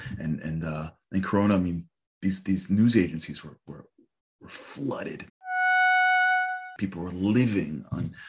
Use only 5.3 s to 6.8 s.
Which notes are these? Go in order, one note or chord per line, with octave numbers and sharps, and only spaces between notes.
F#5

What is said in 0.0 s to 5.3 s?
and and uh, and Corona. I mean, these these news agencies were were, were flooded.